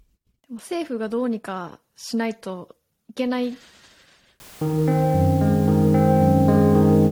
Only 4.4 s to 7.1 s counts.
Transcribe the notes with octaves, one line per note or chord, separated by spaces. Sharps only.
D#3
C4
F#2
G#3
D#3
C4
F#2
G#3
D#3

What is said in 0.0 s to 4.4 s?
でも政府がどうにかしないといけない、